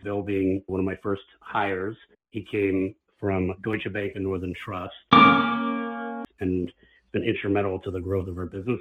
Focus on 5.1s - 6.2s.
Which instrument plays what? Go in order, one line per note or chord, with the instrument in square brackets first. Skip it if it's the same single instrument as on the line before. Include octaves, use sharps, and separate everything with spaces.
[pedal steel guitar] A#3 C#4 A#4 D6